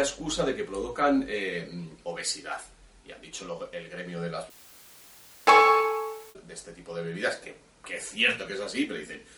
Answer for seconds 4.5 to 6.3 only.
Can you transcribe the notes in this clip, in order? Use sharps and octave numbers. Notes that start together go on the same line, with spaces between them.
A4 G#5 C#6